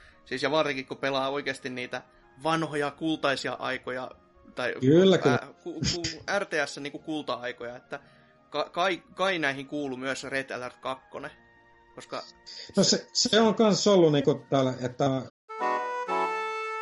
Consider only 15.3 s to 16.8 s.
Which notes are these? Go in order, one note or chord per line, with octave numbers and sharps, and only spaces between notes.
A4
G#3 B3 D4 F#4 B4
F#3 C#4 E4 A4 A5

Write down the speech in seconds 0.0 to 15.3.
siis ja varsinkin kun pelaa oikeasti niitä vanhoja kultaisia aikoja, tai Kyllä, kyllä. Ää, ku, ku, RTS niinku kulta-aikoja, että ka, kai, kai näihin kuuluu myös Red Alert 2, koska No se, se on kans ollut niinku täällä, että